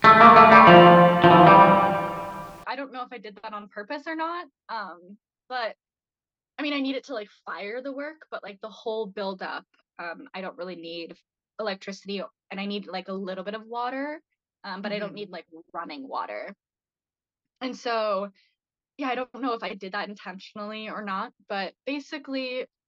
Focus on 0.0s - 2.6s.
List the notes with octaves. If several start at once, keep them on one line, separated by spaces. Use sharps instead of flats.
A3
A#3
A3
G3
F3
F3
E3
G3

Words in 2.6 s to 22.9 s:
I don't know if I did that on purpose or not. Um, but I mean, I need it to like fire the work, but like the whole build up, um, I don't really need electricity and I need like a little bit of water, um, but mm-hmm. I don't mm-hmm. need like running water. And so, yeah, I don't know if I did that intentionally or not, but basically,